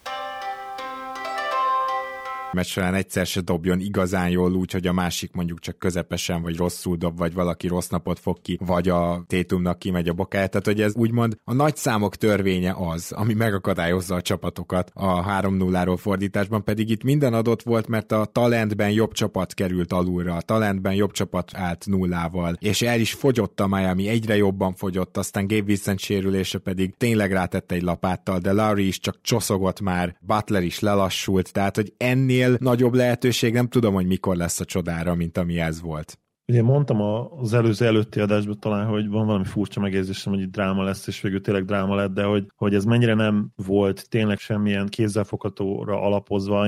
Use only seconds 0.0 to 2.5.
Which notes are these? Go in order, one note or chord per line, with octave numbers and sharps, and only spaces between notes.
C4 D5
G4
C4
G4
E5
D5
C4 C5
G4
C4